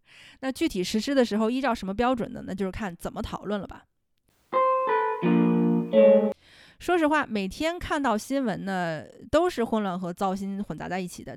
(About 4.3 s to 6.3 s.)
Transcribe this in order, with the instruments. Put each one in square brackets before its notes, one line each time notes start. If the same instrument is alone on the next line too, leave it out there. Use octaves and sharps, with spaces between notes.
[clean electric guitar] C5
A4 B4
F3 A#3 D4
[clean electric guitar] G#3 A3 [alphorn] C#5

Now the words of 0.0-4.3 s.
那具体实施的时候，依照什么标准呢？那就是看怎么讨论了吧。